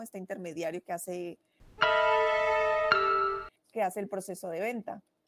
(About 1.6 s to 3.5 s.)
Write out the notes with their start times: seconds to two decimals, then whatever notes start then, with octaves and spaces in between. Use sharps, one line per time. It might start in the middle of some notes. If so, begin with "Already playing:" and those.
1.82 A4 D#5 E5 B5 F6
2.92 G4 E6 F6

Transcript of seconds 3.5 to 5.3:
que hace el proceso de venta.